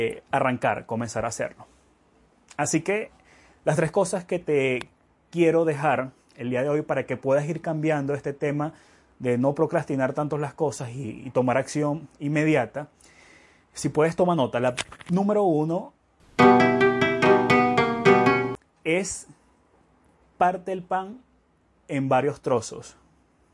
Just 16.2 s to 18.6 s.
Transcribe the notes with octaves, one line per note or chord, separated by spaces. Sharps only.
B2 G3 B3
E4
G4
E4
B2 G3 D#4
B3
A#3
B2 G3 B3
C#4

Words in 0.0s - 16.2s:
arrancar, comenzar a hacerlo. Así que las tres cosas que te quiero dejar el día de hoy para que puedas ir cambiando este tema de no procrastinar tanto las cosas y, tomar acción inmediata. Si puedes, toma nota. La número uno